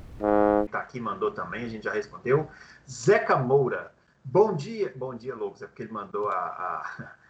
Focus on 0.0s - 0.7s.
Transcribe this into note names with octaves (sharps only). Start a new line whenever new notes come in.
G#2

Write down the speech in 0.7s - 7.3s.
está aqui, mandou também, a gente já respondeu. Zeca Moura. Bom dia, bom dia, Loucos, é porque ele mandou a, a,